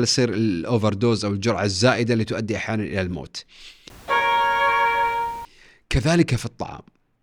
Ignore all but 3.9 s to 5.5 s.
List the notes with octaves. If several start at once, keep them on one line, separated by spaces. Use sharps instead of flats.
A#4 C#5